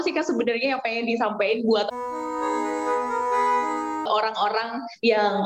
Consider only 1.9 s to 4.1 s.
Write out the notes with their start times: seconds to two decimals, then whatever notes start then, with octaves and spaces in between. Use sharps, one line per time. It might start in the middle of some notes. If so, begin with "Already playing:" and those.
Already playing: B3
2.11 D#4
2.41 G#4 C#5
2.64 B4
2.71 B3
2.86 B4
3.01 B3
3.09 A#4
3.31 G#4 B4
3.61 D#4